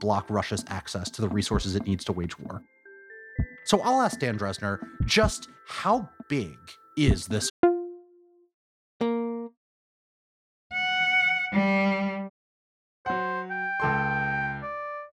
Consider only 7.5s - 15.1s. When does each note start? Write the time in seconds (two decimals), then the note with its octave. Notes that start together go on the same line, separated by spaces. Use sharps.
7.63 F4
9.01 A#3
10.73 F#5
11.53 G3
13.06 F#3 C5 F#5
13.51 G5
13.80 C#2 A4 C6
14.63 D5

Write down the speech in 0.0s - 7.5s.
block Russia's access to the resources it needs to wage war. So I'll ask Dan Drezner just how big is this